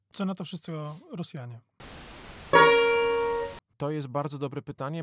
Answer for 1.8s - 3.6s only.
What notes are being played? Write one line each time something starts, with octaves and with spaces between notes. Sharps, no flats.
A#4 C#5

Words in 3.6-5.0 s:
To jest bardzo dobre pytanie.